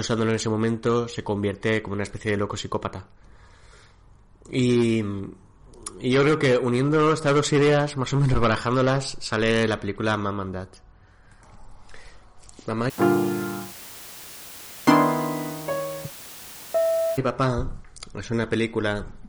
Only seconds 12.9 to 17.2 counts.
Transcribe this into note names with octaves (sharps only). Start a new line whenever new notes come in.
G2 A#2 D3 F4
D#3 B3 D4 E4 C6
C#5
E5